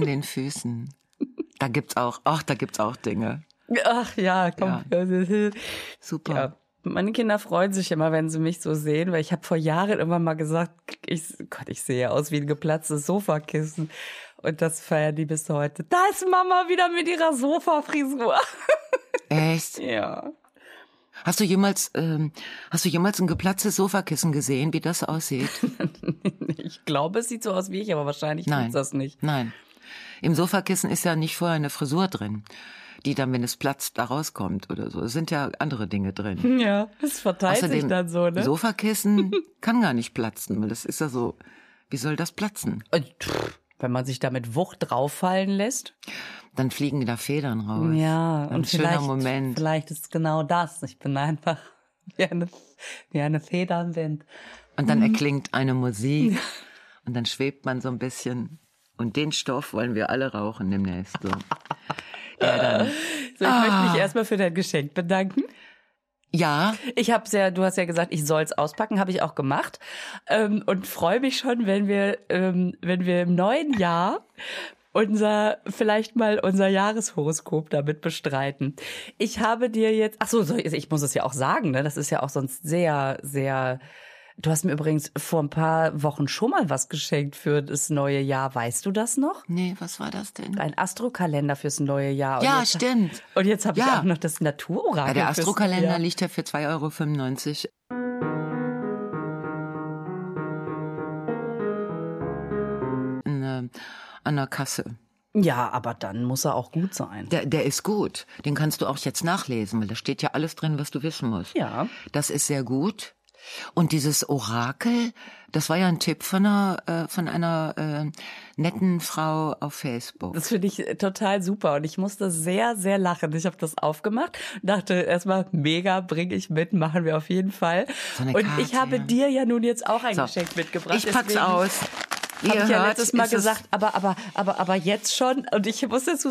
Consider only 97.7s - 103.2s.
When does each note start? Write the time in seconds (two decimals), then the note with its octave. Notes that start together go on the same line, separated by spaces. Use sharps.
97.91 B3
98.21 D#3
98.51 B3
98.82 G#3
99.13 D#3
99.44 D#3
99.75 D#3
100.06 F#3
100.36 D#3
100.67 D#3
100.98 D#3
101.28 A#3
101.59 G#3
101.89 E3
102.20 C#2
102.51 G#3
102.82 C3